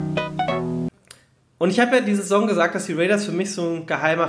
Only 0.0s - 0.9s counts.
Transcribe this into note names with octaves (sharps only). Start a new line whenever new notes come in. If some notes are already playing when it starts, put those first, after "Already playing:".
Already playing: F#2 D#3
B4 D#5
F#5
E2 B2 C#5 E5